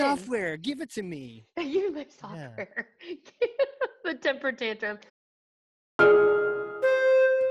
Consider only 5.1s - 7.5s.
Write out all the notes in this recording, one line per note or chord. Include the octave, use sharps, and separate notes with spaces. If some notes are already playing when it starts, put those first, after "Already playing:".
G#4 F6
C5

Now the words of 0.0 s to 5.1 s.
software. Give it to me. You my software. The temper tantrum.